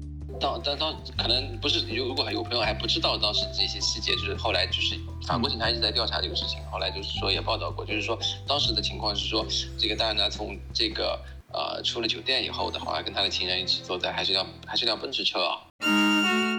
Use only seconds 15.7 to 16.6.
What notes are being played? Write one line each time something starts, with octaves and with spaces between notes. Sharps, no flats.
G#3 D#4 F6
A3 F#4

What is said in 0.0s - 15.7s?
当当当，可能不是。如果有朋友还不知道当时这些细节，就是后来就是法国警察一直在调查这个事情，后来就是说也报道过，就是说当时的情况是说这个戴安娜从这个。呃，出了酒店以后的话，跟他的情人一起坐在还是辆还是辆奔驰车啊。